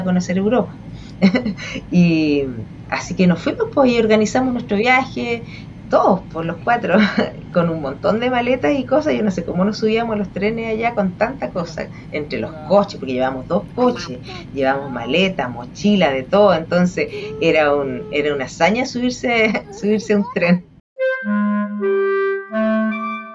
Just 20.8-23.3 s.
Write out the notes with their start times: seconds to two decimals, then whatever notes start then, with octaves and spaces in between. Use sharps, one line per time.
21.00 C5
21.25 G#3
21.81 G4
22.52 A3
22.92 D6